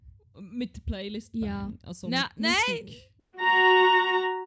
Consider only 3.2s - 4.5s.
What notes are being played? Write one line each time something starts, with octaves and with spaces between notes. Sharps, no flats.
F#4 A#5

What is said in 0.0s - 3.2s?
mit der Playlist Ja. bangen. Also, Na- Musik.